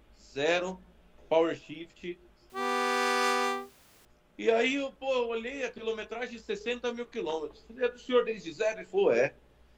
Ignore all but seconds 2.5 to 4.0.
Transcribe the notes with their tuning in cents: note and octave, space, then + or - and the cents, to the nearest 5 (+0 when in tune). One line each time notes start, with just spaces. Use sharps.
B3 +0 G4 +5